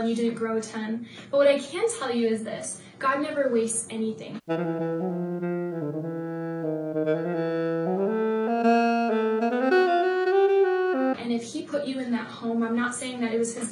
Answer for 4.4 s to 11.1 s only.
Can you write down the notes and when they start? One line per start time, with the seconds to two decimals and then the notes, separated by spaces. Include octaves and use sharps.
4.49 E3
4.57 F3
4.65 E3
4.79 E3
5.01 F#3
5.10 F3
5.41 F3
5.72 E3
5.82 D3
5.92 D#3
6.02 E3
6.63 D#3
6.94 D#3
7.05 D#3
7.14 E3
7.25 F3
7.34 E3
7.87 F#3
7.97 G3
8.07 A3
8.48 A#3
8.63 A#3
9.10 A3
9.41 A#3
9.51 B3
9.61 C4
9.71 F#4
9.87 F4
10.02 F#4
10.26 F#4
10.32 G4
10.48 G4
10.64 F#4
10.94 C4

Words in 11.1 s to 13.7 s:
And if He put you in that home, I'm not saying that it was His